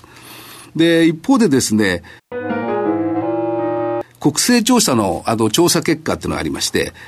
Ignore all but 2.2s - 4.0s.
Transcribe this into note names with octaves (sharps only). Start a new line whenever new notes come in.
B3 B4
G#2
A#3 A#4
A#2
G#3 G#4
G#2 E3 E4
G#2
A#2
D#4
D#4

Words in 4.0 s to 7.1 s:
国勢調査の、あの、調査結果っていうのがありまして、